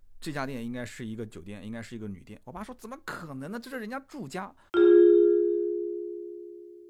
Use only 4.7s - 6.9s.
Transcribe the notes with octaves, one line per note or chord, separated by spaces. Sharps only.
F4 G#4